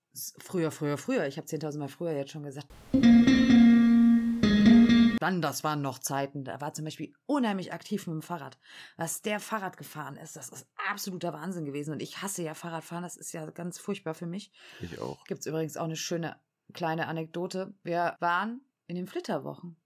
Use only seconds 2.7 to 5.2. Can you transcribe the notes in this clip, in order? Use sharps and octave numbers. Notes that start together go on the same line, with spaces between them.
C4
A#3
C4
A#3
G#3
A#3
A#3